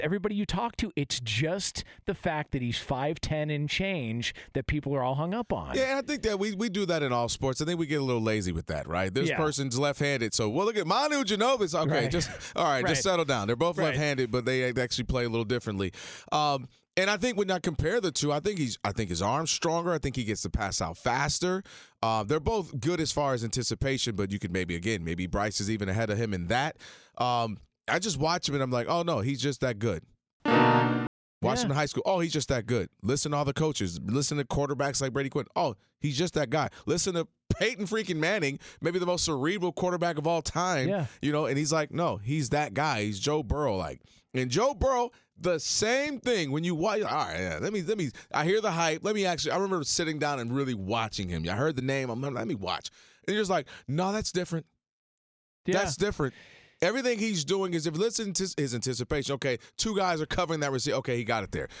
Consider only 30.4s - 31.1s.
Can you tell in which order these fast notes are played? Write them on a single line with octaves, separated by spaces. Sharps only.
D4 A#3 B2 D#4 D3